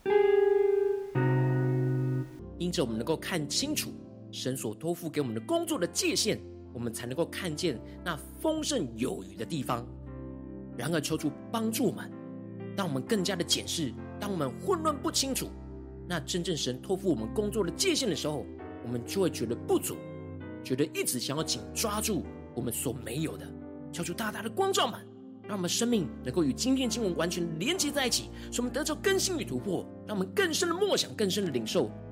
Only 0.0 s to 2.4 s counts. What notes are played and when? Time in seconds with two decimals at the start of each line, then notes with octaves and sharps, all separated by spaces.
0.06 G4 G#4
1.15 C3 D#4 F#4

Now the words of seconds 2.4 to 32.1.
因着我们能够看清楚神所托付给我们的工作的界限，我们才能够看见那丰盛有余的地方。然而，求主帮助我们，当我们更加的检视，当我们混乱不清楚那真正神托付我们工作的界限的时候，我们就会觉得不足，觉得一直想要紧抓住我们所没有的。求主大大的光照们。让我们生命能够与今天经文完全连接在一起，使我们得着更新与突破。让我们更深的默想，更深的领受。